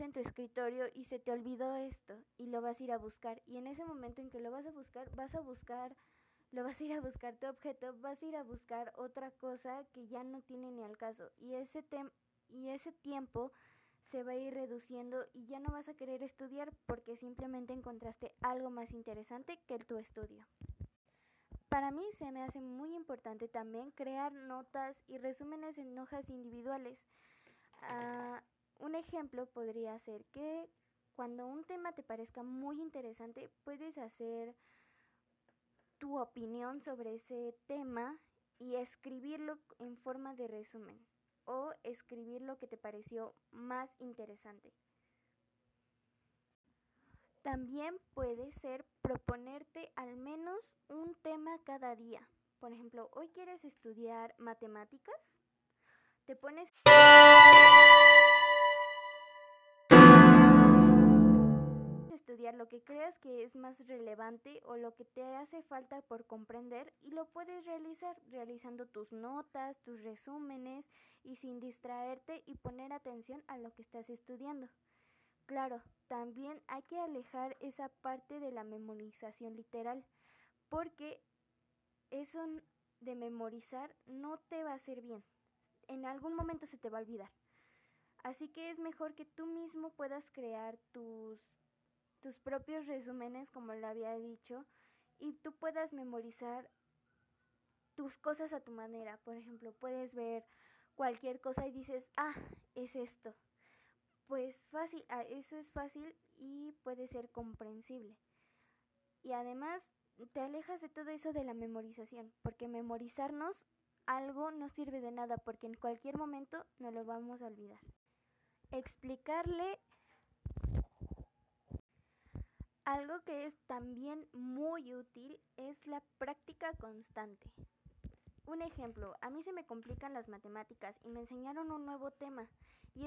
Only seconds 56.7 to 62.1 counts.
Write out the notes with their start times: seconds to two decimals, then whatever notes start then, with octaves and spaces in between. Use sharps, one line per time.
56.86 D4 B5
57.53 D5
59.91 D2 D3 E3 F3 B3